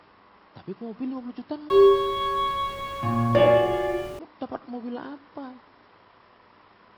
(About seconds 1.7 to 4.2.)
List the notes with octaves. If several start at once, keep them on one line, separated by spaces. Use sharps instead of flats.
G4 C#5
A#2 C#6
F4 F#4 G#4 D5